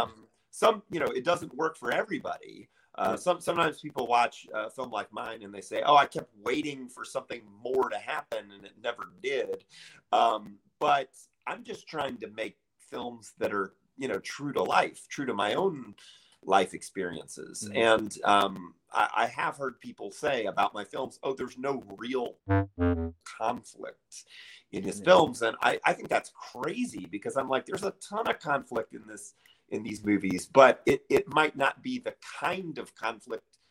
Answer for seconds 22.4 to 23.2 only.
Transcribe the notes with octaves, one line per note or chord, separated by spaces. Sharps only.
G2
F2
E2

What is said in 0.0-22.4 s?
um, some you know, it doesn't work for everybody. Uh, some, sometimes people watch a film like mine and they say, "Oh, I kept waiting for something more to happen and it never did." Um, but I'm just trying to make films that are, you know, true to life, true to my own life experiences. Mm-hmm. And um, I, I, have heard people say about my films, "Oh, there's no real